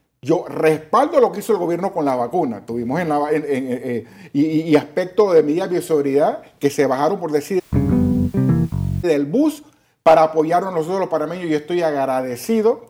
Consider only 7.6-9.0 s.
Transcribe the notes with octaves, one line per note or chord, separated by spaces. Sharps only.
F1 G2 C#3
F#1 F2 G3 B3
C3 G3
F1 C3 E3 A#3
F#1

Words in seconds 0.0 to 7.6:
Yo respaldo lo que hizo el gobierno con la vacuna. Tuvimos en, la, eh, y, aspectos de medidas de bioseguridad que se bajaron, por decir,